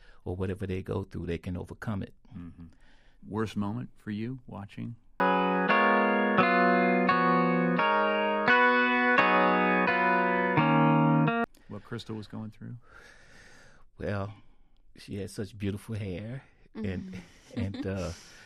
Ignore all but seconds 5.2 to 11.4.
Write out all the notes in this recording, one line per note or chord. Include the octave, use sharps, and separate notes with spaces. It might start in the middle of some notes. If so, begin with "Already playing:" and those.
Already playing: F#3 C#4 G#4 B4
G#3 B3 F4 A#4 C#5
F#3 B3 F4
F3 B3 F#4 C#5
G#3 D#4 A#4 C#5
B3 F#4 B4
F#3 B3 D#4 G#4 C#5
F#3 B3 F4 B4
D#3 A#3 C#4
A#3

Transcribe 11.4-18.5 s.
what Crystal was going through? Well, she had such beautiful hair, and and uh,